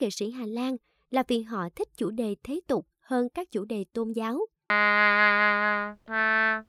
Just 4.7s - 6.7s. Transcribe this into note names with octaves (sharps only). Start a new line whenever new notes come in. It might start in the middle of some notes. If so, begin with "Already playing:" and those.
Already playing: G#3
A3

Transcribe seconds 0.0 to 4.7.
nghệ sĩ Hà Lan là vì họ thích chủ đề thế tục hơn các chủ đề tôn giáo.